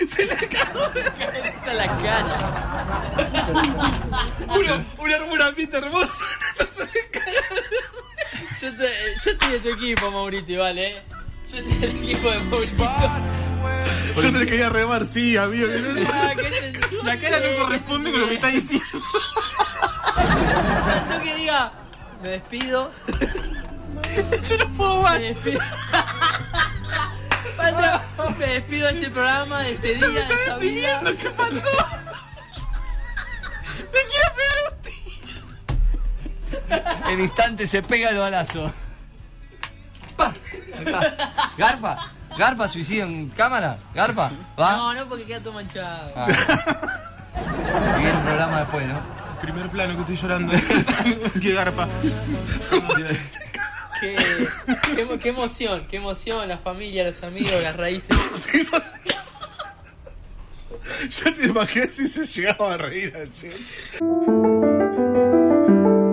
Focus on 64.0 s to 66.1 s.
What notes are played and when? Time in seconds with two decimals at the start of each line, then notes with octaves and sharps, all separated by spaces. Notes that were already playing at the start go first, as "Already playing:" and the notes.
Already playing: E4
64.10 F4
64.28 A3
64.44 A4
64.62 D4
64.80 G4
64.97 B3
65.15 B3
65.32 E4
65.50 D4
65.68 G3
65.85 A4